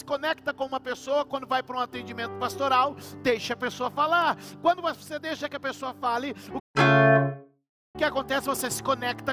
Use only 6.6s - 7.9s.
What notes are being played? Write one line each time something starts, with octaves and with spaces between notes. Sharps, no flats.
C#3 A3 D4 F4